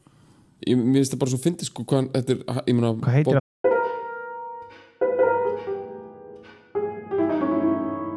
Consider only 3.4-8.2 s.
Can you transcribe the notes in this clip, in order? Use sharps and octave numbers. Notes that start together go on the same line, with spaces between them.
B4
A#4
B4
B4
A#4
G#4
G4
G#4
G4
E4
D#4
C#4
E4
E4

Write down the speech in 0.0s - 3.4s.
ég, finnst það bara svo fyndið sko hvað, þetta er, ég meina Hvað heitir Bob